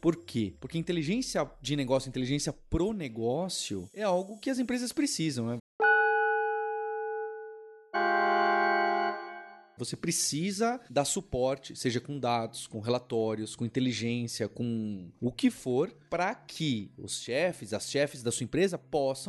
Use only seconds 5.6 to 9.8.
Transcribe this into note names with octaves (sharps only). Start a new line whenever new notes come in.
A4 G#5 F#6
G#3 F4 G4 C#6 F#6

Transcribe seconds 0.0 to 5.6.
Por quê? Porque inteligência de negócio, inteligência pro negócio, é algo que as empresas precisam, né?